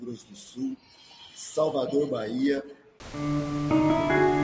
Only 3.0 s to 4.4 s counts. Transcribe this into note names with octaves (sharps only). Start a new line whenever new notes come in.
D3
D3
D3 D#4
E4
D3
F#4 G#4
D3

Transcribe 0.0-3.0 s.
Grosso do Sul, Salvador, Bahia,